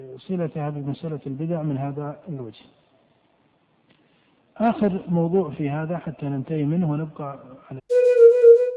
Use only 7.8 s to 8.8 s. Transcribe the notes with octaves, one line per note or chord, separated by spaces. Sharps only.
B4
B4
A#4
B4
A#4
B4